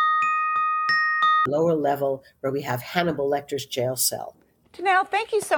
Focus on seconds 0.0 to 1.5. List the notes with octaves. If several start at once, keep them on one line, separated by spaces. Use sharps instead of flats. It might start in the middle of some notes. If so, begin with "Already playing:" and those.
Already playing: D#6 A#6
D#7
D#6
A#6
D#6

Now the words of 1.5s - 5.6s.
lower level where we have Hannibal Lecter's jail cell. Janelle, thank you so